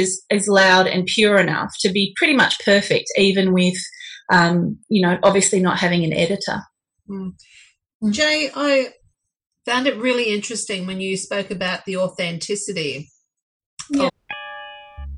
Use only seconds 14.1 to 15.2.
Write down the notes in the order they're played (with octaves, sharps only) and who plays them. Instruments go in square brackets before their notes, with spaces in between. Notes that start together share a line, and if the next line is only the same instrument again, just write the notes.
[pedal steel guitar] D5 G#5
[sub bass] C#2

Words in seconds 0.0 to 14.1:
is is loud and pure enough to be pretty much perfect, even with um, you know, obviously not having an editor. Mm. Jay, I found it really interesting when you spoke about the authenticity yeah.